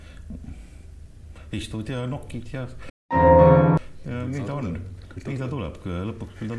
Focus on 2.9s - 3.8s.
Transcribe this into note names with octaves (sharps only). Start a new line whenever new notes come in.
G1 E2 C4 A#5
E1 D3 G3 A4 C#6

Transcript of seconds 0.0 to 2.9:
istud ja nokid ja,